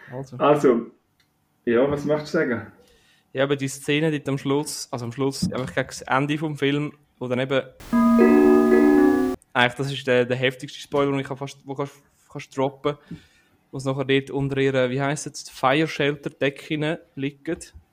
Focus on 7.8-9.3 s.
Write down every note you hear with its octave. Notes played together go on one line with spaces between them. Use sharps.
A#3
D4 F#4 A#4
A#3
D4 F#4 A#4
C4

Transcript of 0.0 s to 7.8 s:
Also. Also, ja, was möchtest du sagen? Ja, aber die Szene dort am Schluss, also am Schluss, einfach gegen das Ende vom Film, wo dann eben,